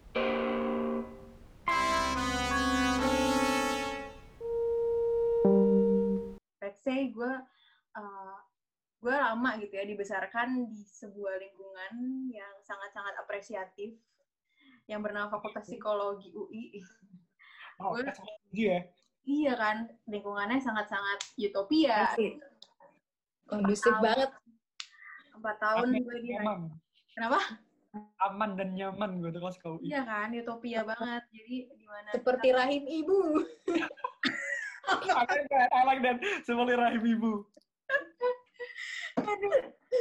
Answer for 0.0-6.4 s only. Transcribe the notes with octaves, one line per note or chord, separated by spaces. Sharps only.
A#3 G4 C5 D#5
C#2 G3 C4 E4 C6
B3
C#6 G#6
B3 C#4 D4 A4 C5
A#4
G3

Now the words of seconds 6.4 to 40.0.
let's say gue uh, gue lama gitu ya dibesarkan di sebuah lingkungan yang sangat-sangat apresiatif yang bernama Fakultas Psikologi UI. Oh, gue, ya? Iya kan, lingkungannya sangat-sangat utopia. Kondusif banget. Empat tahun gue di Kenapa? Aman dan nyaman gue tuh kelas kau. Iya kan, utopia banget. Jadi gimana? Seperti kita... rahim ibu. I like that, I like that. Seperti rahim ibu. Aduh.